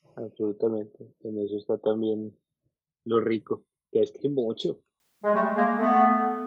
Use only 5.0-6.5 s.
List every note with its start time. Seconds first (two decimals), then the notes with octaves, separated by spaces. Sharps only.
5.23 G#3
5.34 G3 A3
5.56 G#3 A#3
5.78 A3 B3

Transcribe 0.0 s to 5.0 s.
Absolutamente. En eso está también lo rico, que es que mucho.